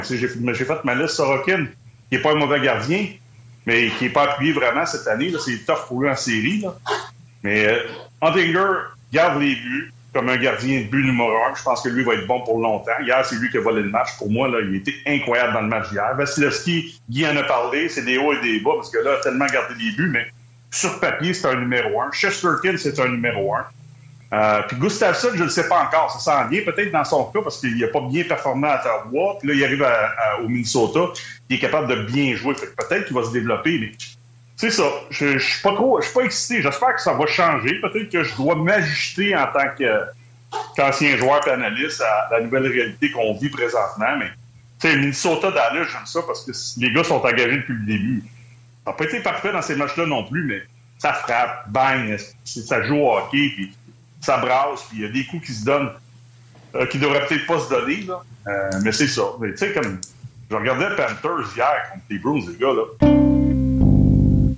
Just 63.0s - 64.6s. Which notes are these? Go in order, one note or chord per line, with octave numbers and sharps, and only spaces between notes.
C2 C4 D4
G1